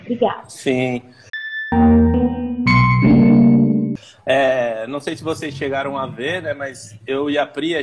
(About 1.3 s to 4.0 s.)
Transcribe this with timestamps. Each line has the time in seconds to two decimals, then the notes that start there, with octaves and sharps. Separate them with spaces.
1.33 A6
1.72 E2 A#3 G5 A#5
2.14 B3
2.66 B1 C6 C#7
3.02 C#3 G3 A3 A#3 D4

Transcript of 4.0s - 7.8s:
É, não sei se vocês chegaram a ver, né, mas eu e a Pri, a